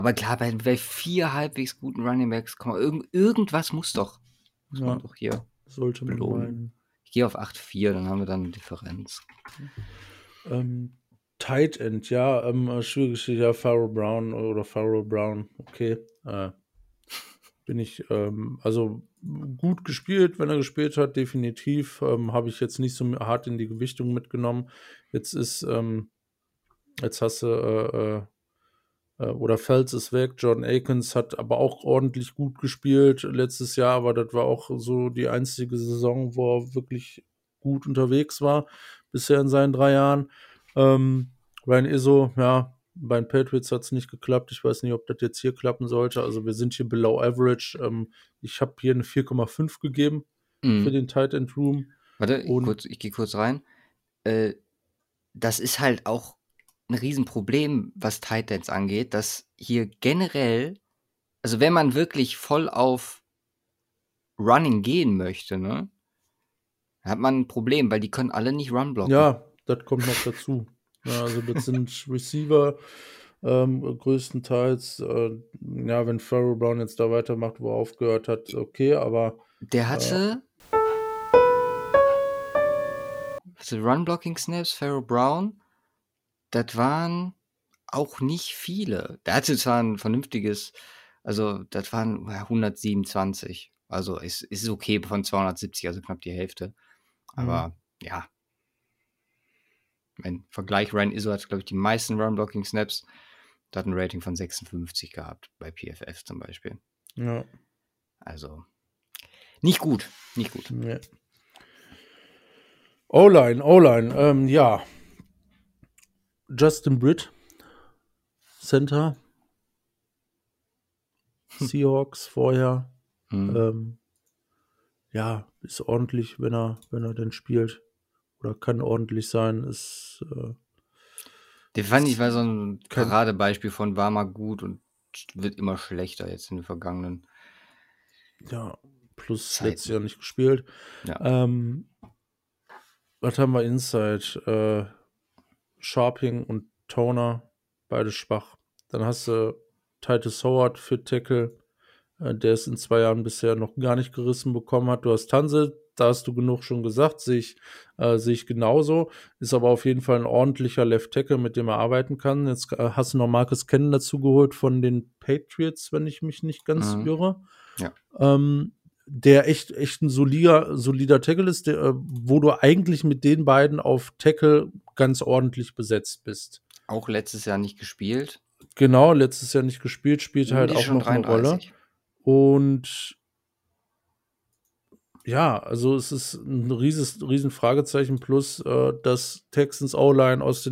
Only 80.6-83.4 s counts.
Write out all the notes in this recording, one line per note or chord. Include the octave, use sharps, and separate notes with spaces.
A4
B4
C#5
D5